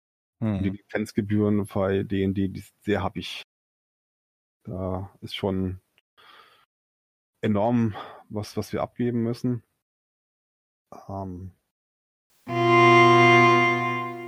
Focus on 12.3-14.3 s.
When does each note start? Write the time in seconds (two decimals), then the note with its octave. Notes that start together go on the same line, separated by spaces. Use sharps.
12.51 B2 F4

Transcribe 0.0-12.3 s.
Mhm. Die Lizenzgebühren bei D&D, die sehr happig. Da ist schon enorm was, was wir abgeben müssen. Ähm,